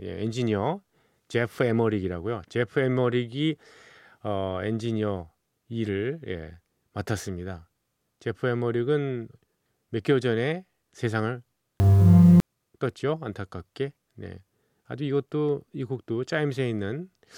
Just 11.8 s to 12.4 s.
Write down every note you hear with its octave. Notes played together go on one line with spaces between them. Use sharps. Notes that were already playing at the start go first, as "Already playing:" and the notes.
Already playing: G2
F3